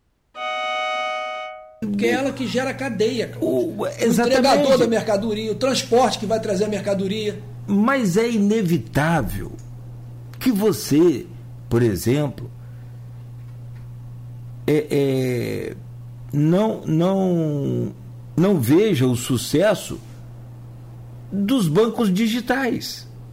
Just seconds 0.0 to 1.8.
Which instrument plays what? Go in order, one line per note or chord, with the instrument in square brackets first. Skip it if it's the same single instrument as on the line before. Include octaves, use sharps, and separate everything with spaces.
[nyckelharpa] D#5 F#5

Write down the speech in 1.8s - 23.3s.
É porque é ela que gera a cadeia. O, o entregador da mercadoria, o transporte que vai trazer a mercadoria. Mas é inevitável que você, por exemplo, é, é, não, não, não veja o sucesso dos bancos digitais.